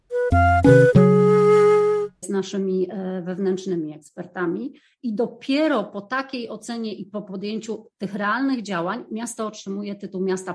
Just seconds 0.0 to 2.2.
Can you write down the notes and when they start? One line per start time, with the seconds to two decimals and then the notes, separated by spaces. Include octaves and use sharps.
0.12 B4
0.32 F2 F5
0.64 C3 D#3 C#4 B4
0.95 C#3 F#3 G#4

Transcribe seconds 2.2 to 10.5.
z naszymi e, wewnętrznymi ekspertami. I dopiero po takiej ocenie i po podjęciu tych realnych działań miasto otrzymuje tytuł Miasta